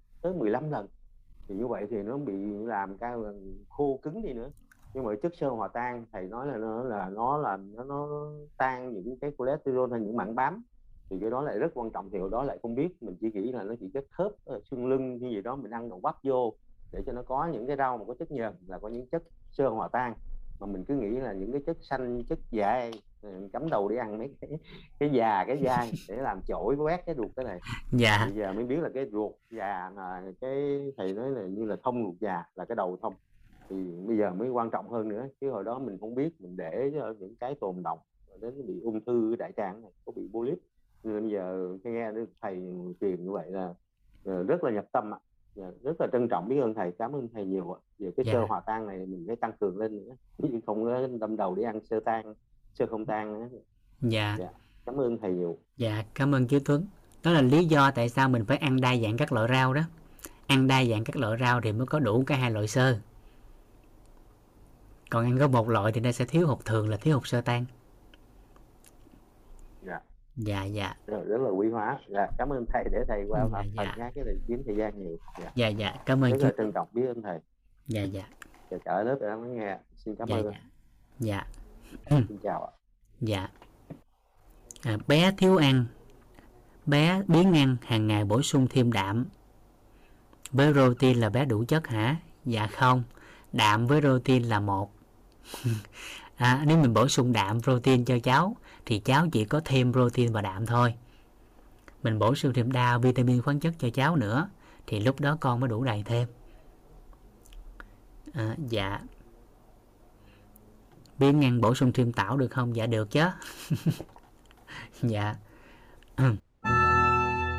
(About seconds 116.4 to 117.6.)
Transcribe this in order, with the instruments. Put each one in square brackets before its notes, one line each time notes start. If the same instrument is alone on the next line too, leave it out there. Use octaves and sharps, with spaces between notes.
[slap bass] E2 G#3 [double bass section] B2 [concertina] A5 [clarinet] E6